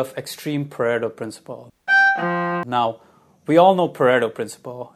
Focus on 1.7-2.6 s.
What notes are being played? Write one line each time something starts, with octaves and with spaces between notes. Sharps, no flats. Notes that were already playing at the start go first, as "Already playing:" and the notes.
G5
F3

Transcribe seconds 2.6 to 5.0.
Now, we all know Pareto principle,